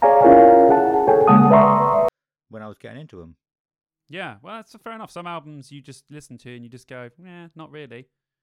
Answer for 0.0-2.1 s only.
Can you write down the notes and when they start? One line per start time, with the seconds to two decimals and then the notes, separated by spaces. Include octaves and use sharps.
0.02 G#4 C#5 D5 F5 G#5 A#5
0.22 C#4 E4 F4 A#4 C#5 F5
0.69 G#4 F#5 A5
1.07 G#4 A4 C#5 G5 G#5
1.27 C#3 G#3 A#3 F#5 A5 D#6
1.50 B4 D5 E5 A#5 C6 C#6